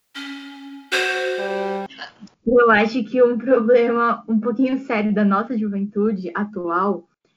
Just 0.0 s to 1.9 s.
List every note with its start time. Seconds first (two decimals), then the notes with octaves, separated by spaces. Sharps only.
0.15 C#4
0.92 F#4 C5
1.38 G3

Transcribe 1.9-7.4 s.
Eu acho que um problema um pouquinho sério da nossa juventude atual